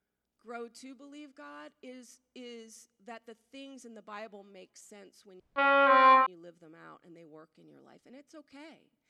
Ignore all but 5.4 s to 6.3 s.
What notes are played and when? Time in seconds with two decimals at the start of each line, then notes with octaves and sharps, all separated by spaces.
5.57 C#4
5.87 C4